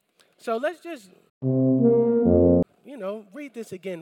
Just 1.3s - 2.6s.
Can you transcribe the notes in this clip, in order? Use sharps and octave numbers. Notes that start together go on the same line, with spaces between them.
C3
A#3
F2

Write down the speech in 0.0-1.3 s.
So let's just,